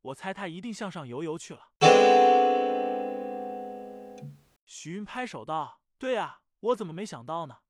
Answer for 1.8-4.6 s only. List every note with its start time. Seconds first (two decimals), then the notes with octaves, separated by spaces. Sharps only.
1.82 G#3 B3 C4 D4 F#4 A4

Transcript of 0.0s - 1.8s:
我猜他一定向上游游去了。